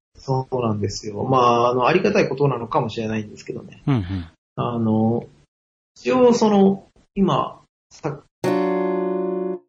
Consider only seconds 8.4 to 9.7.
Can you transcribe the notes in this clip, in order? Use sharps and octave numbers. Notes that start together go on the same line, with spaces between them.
F#3 D4 F4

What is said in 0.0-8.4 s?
そうなんですよ。まあ、あの、ありがたいことなのかもしれないんですけどね。うんうん。あの、一応その、今、さ